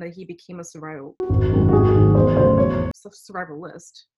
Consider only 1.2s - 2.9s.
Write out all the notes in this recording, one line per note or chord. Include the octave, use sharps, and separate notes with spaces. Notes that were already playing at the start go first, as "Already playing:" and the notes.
Already playing: F#4
G#1
F#2 D#3 G#3
F#4
G#1 G#4
G#2 D#3 F#3 A3 F#4
E2 C5
C#3 F#3 A3 C5
E2 C#5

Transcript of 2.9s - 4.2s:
survivalist